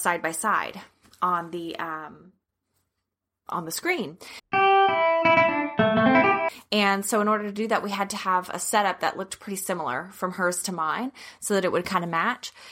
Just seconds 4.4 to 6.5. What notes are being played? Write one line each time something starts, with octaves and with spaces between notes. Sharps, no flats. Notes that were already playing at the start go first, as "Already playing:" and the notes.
G4
E4
E4
E4
D4
A3
A3
C4
E4
G4
E4